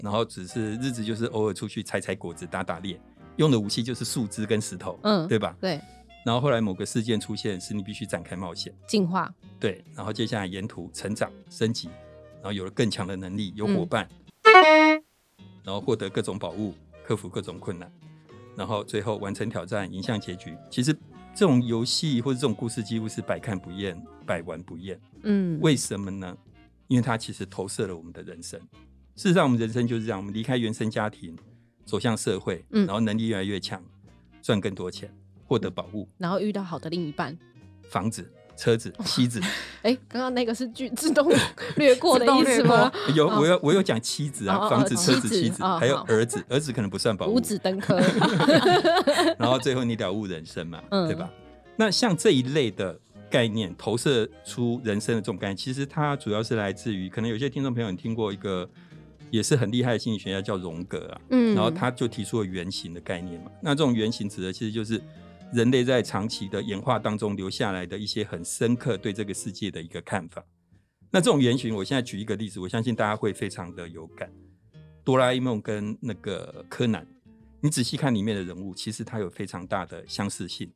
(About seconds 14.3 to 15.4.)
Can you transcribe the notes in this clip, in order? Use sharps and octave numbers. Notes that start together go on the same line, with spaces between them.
A4
F#4
D#4